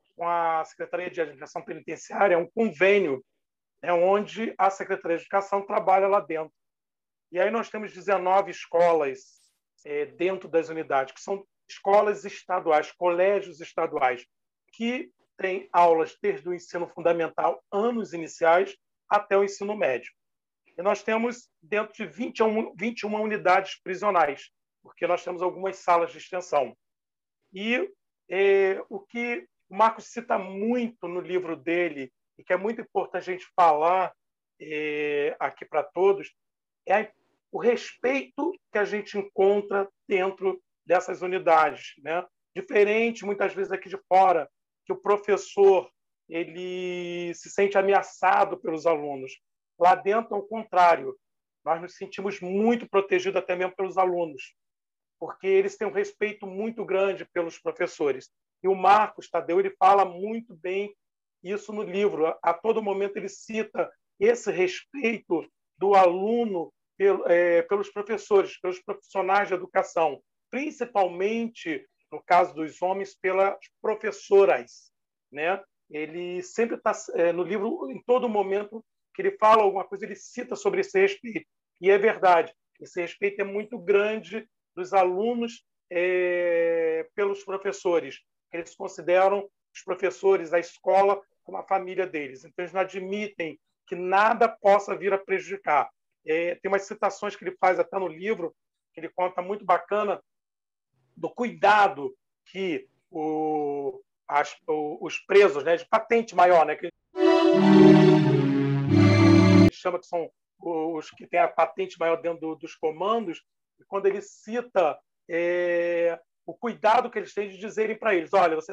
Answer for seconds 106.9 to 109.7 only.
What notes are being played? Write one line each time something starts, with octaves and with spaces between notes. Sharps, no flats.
E4 F#4 D5 E5 B5
D#3 G3 D#4 F#4 G4 A5
C#3
G#2 F#3 D4 E4 D6 C7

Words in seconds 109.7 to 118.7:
gente chama que são os que têm a patente maior dentro do, dos comandos, quando ele cita é, o cuidado que eles têm de dizerem para eles: olha, você